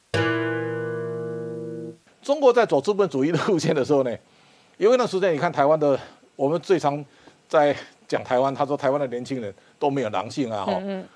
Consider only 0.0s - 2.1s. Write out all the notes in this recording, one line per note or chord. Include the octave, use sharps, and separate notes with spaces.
A#2 E3